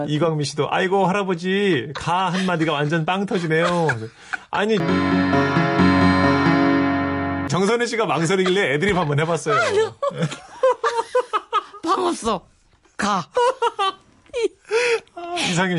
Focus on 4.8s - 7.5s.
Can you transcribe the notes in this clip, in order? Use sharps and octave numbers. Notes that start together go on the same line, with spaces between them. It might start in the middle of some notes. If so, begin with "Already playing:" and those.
Already playing: C#3 E3
F#2
F#2
C#3
E3
F#2
F#2
C#3
E3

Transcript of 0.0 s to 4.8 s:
같아요. 이광미 씨도 아이고 할아버지 가 한마디가 완전 빵 터지네요. 아니